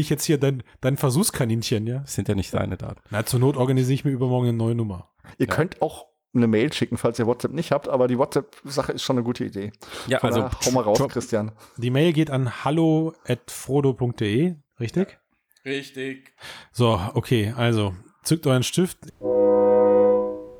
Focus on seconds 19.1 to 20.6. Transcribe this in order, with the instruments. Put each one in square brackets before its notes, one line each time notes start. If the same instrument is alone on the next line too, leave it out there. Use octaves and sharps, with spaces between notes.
[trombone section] G#2 D#4 F#4 B4